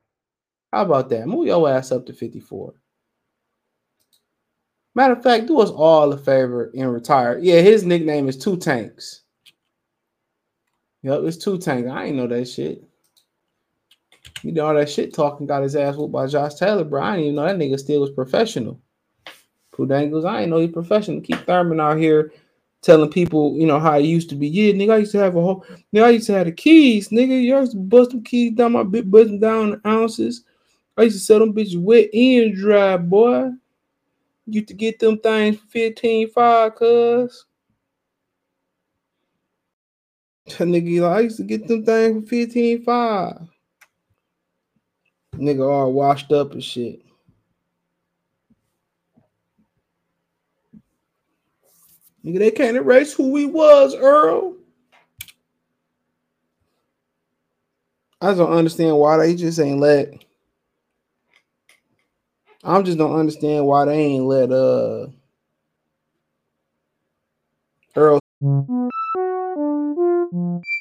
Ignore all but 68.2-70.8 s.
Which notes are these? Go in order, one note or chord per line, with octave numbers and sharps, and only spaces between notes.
C#3
B3
E6
F#4
D4
F4
F3
D7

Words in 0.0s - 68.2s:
How about that? Move your ass up to 54. Matter of fact, do us all a favor and retire. Yeah, his nickname is Two Tanks. Yep, it's Two Tanks. I ain't know that shit. You know all that shit talking got his ass whooped by Josh Taylor, bro. I didn't even know that nigga still was professional. Pudangles, I ain't know he professional. Keith Thurman out here telling people, you know, how it used to be. Yeah, nigga, I used to have a whole nigga, I used to have the keys, nigga. You used to bust them keys down my bit, busting down ounces. I used to sell them bitches wet and dry, boy. Used to get them things for 15 5, cuz. That nigga, I used to get them things for 15 5. Nigga all washed up and shit. Nigga, they can't erase who we was, Earl. I just don't understand why they just ain't let. I'm just don't understand why they ain't let uh Errol